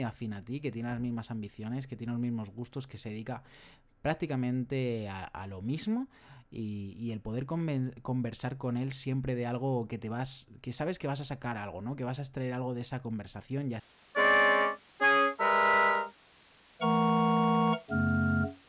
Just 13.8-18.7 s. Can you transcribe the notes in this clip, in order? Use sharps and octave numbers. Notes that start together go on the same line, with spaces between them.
G#3 C4 C#4 D5
C#4 G#4
G3 G#3 A#4 B4 E5
E3 A3 A#4 F#5 A#5 C#6
F#2 C#3 A3 B3 F6